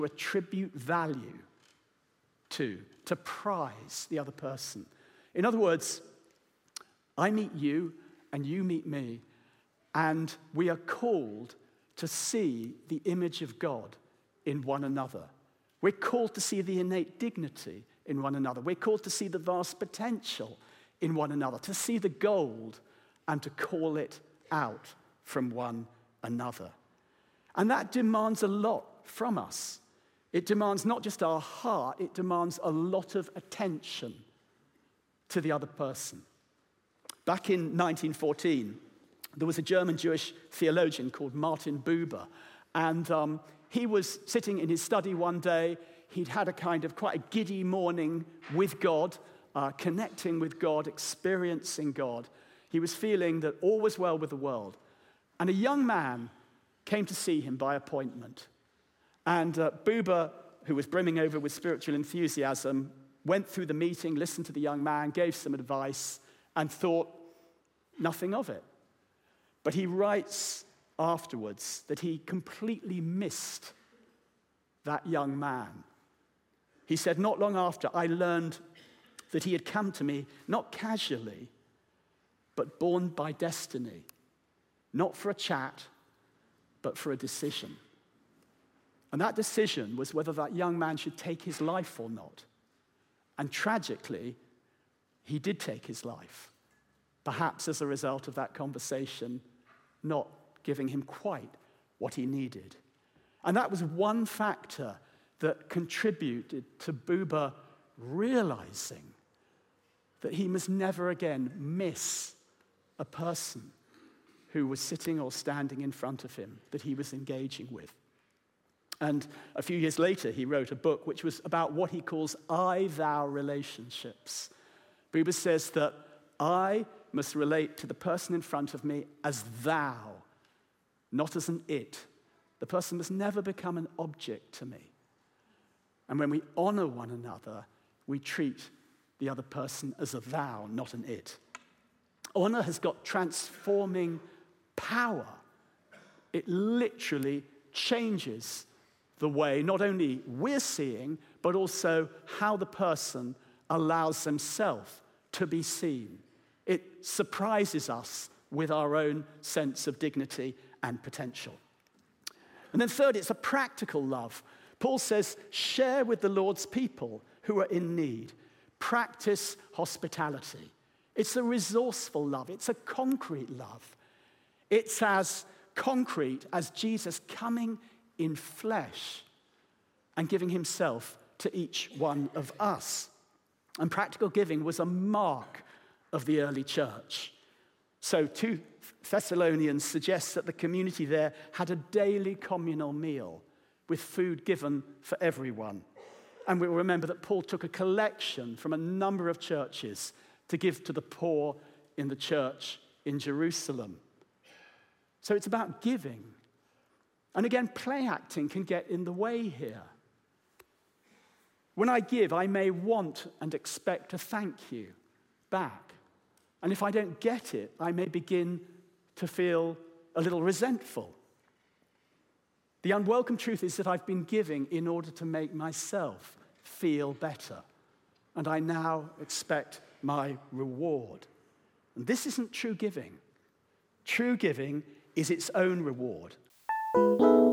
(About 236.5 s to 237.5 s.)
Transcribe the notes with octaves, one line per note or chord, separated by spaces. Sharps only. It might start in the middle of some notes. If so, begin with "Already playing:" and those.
A5
G#3 F4 B4
B3 D#4 G#4 A4 B4 E5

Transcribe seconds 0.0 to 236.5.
attribute value to, to prize the other person. In other words, I meet you and you meet me, and we are called to see the image of God in one another. We're called to see the innate dignity in one another. We're called to see the vast potential in one another, to see the gold and to call it out from one another. And that demands a lot from us. It demands not just our heart, it demands a lot of attention to the other person. Back in 1914, there was a German Jewish theologian called Martin Buber, and um, he was sitting in his study one day. He'd had a kind of quite a giddy morning with God, uh, connecting with God, experiencing God. He was feeling that all was well with the world. And a young man came to see him by appointment. And uh, Buber, who was brimming over with spiritual enthusiasm, went through the meeting, listened to the young man, gave some advice, and thought nothing of it. But he writes afterwards that he completely missed that young man. He said, Not long after, I learned that he had come to me not casually, but borne by destiny, not for a chat, but for a decision. And that decision was whether that young man should take his life or not. And tragically, he did take his life, perhaps as a result of that conversation not giving him quite what he needed. And that was one factor that contributed to Buber realizing that he must never again miss a person who was sitting or standing in front of him that he was engaging with. And a few years later, he wrote a book which was about what he calls I thou relationships. Buber says that I must relate to the person in front of me as thou, not as an it. The person must never become an object to me. And when we honor one another, we treat the other person as a thou, not an it. Honor has got transforming power. It literally changes the way not only we're seeing, but also how the person allows themselves to be seen. It surprises us with our own sense of dignity and potential. And then, third, it's a practical love. Paul says, share with the Lord's people who are in need, practice hospitality. It's a resourceful love, it's a concrete love. It's as concrete as Jesus coming in flesh and giving himself to each one of us. And practical giving was a mark of the early church. So, 2 Thessalonians suggests that the community there had a daily communal meal with food given for everyone. And we will remember that Paul took a collection from a number of churches to give to the poor in the church in Jerusalem. So it's about giving. And again, play acting can get in the way here. When I give, I may want and expect a thank you back. And if I don't get it, I may begin to feel a little resentful. The unwelcome truth is that I've been giving in order to make myself feel better. And I now expect my reward. And this isn't true giving. True giving is its own reward.